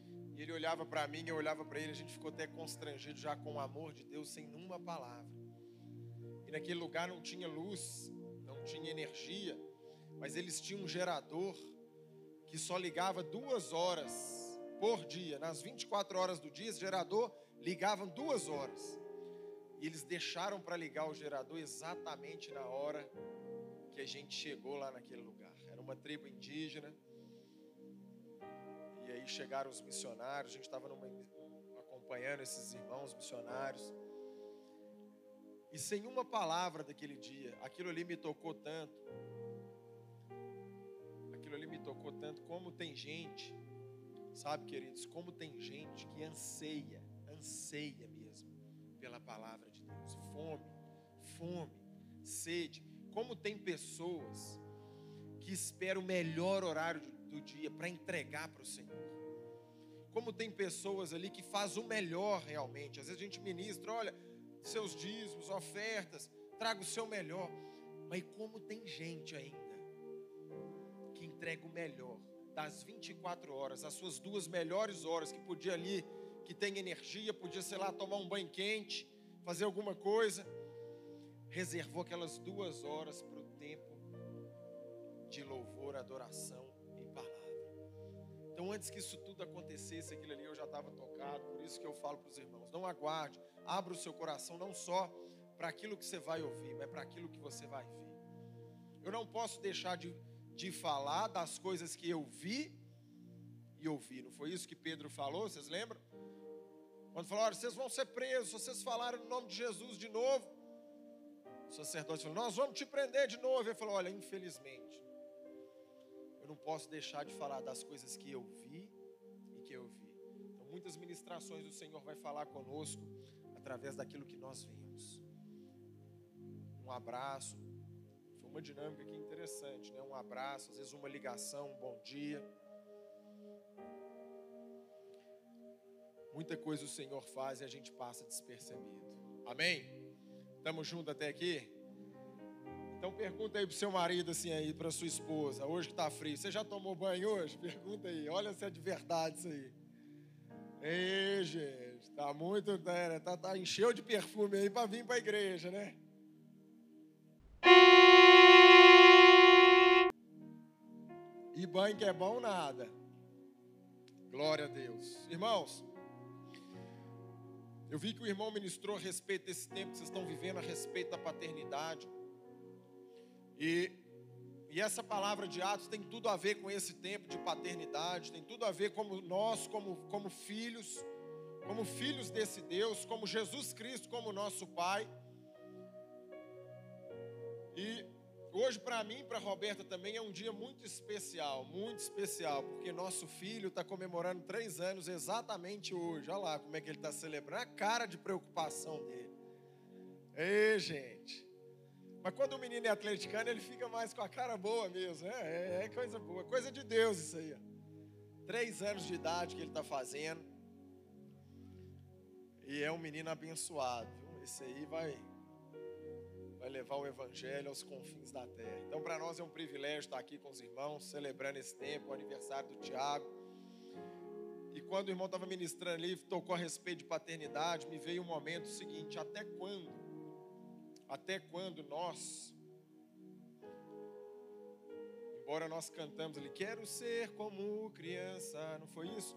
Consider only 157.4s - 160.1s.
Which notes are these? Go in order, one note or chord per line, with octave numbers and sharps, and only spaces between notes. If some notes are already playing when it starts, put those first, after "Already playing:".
F4 F#4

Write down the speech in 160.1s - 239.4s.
E banho que é bom nada. Glória a Deus. Irmãos, eu vi que o irmão ministrou a respeito desse tempo que vocês estão vivendo, a respeito da paternidade. E, e essa palavra de Atos tem tudo a ver com esse tempo de paternidade, tem tudo a ver como nós, como, como filhos, como filhos desse Deus, como Jesus Cristo, como nosso Pai. E Hoje, para mim para Roberta também, é um dia muito especial, muito especial, porque nosso filho está comemorando três anos exatamente hoje. Olha lá como é que ele está celebrando, a cara de preocupação dele. Ei, gente. Mas quando o menino é atleticano, ele fica mais com a cara boa mesmo. É, é, é coisa boa, coisa de Deus isso aí. Três anos de idade que ele está fazendo. E é um menino abençoado. Esse aí vai vai levar o Evangelho aos confins da terra. Então, para nós é um privilégio estar aqui com os irmãos, celebrando esse tempo, o aniversário do Tiago. E quando o irmão estava ministrando ali, tocou a respeito de paternidade, me veio um momento seguinte: até quando? Até quando nós, embora nós cantamos ali, quero ser como criança, não foi isso?